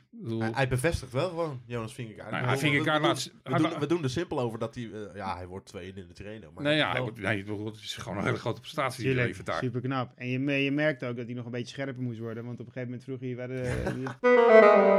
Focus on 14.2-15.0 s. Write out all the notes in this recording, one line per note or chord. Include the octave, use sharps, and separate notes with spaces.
B3
A#3
A3
G#3
G3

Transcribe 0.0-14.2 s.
Ik bedoel, Hij, hij bevestigt wel gewoon Jonas Vingegaard. Nou, Vingegaard we, we, laat- doen- we, doen, la- we doen er simpel over dat hij... eh, ja, hij wordt tweede in de trainer. Maar nee, ja, hij wel- wordt- nee, het is gewoon een hele grote prestatie die hij levert daar. Super knap. En je, je merkte ook dat hij nog een beetje scherper moest worden. Want op een gegeven moment vroeg hij... Waar de,